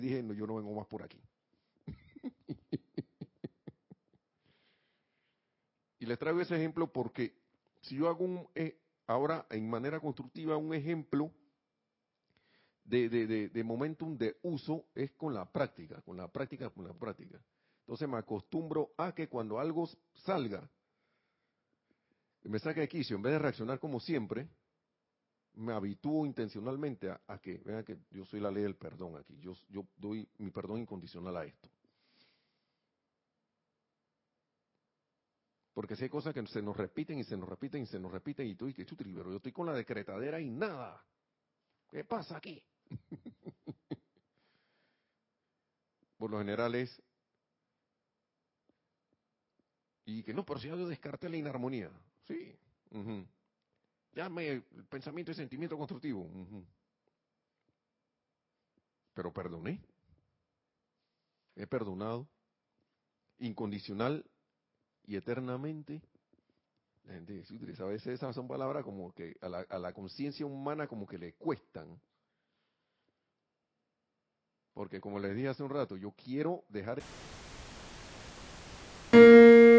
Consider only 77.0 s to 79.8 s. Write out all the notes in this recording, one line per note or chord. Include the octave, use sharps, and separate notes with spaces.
A#3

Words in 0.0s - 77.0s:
dije, no, yo no vengo más por aquí. y les traigo ese ejemplo porque si yo hago un, eh, ahora en manera constructiva un ejemplo de, de, de, momentum de uso es con la práctica, con la práctica, con la práctica. Entonces me acostumbro a que cuando algo salga, me saque de quicio, en vez de reaccionar como siempre, me habitúo intencionalmente a, que, vean que yo soy la ley del perdón aquí, yo, doy mi perdón incondicional a esto. Porque si hay cosas que se nos repiten y se nos repiten y se nos repiten y tú dices, chutri, pero yo estoy con la decretadera y nada. ¿Qué pasa aquí? Por lo general es, y que no, pero si yo descarté la inarmonía. Sí. Llame el pensamiento y sentimiento constructivo. Pero perdoné. He perdonado. Incondicional y eternamente. La gente utiliza a veces esas son palabras como que a la, a la conciencia humana como que le cuestan. Porque como les dije hace un rato, yo quiero dejar